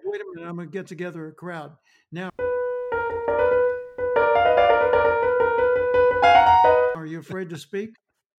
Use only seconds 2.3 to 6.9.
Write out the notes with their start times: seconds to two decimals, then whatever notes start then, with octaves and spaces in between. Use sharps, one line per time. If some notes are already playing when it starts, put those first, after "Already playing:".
2.39 B4
2.92 A#4
3.10 A#4
3.28 A#4 D5
3.39 B4
3.51 B4
3.98 B4
4.16 A#4 D5
4.35 F5
4.45 B4 D#5
4.57 D5 F5
4.69 A#4 D5
4.81 B4
4.93 A#4 D5
5.05 A#4
5.22 B4
5.40 A#4
5.58 B4
5.76 B4
5.94 B4
6.11 B4
6.22 F5 G#5
6.35 F#5 A#5
6.46 F#5 A#5
6.64 B4 D#5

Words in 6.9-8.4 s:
are you afraid to speak?